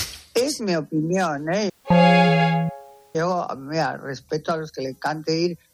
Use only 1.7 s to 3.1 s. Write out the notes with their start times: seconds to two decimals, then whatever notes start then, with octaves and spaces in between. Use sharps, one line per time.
1.90 F3 G#4 C#5 F5 G#5
2.29 E3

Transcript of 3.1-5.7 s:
Yo, mira, respeto a los que le encante ir